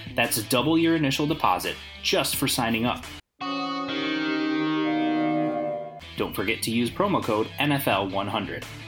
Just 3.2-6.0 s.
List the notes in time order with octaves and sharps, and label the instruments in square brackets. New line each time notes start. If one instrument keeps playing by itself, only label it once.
[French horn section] E3 C4 C#4 [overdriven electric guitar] F#4 [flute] D#6
[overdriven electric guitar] D#3 [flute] G4
[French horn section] D#2 B2 D5 [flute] F5